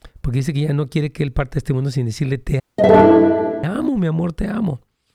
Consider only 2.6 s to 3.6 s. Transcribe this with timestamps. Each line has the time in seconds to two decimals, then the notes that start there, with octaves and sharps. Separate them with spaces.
2.78 D#5
2.84 E5
2.89 A4
2.94 D4
2.99 E4